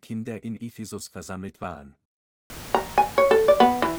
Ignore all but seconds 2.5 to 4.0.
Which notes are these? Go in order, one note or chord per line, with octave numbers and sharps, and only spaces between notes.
A#5
G#5
C#5
A4
D5
B3
E3